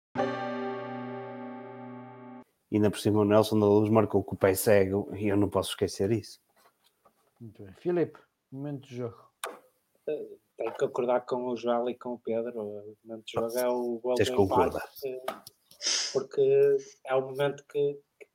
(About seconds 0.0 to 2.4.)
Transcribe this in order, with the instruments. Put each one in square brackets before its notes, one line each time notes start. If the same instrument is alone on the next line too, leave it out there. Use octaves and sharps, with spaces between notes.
[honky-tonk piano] B2 C#4 G4 D5